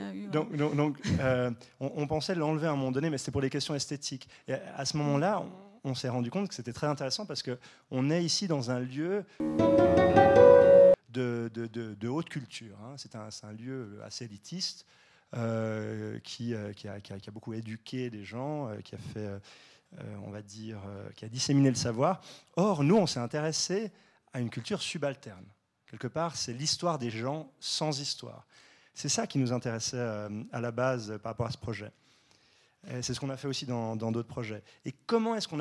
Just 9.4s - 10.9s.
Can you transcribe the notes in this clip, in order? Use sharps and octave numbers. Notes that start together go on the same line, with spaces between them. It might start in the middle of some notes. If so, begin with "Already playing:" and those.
Already playing: D#2
F#3 E4
F4
F2
F#4
C#3
G4
F2 B4
F#3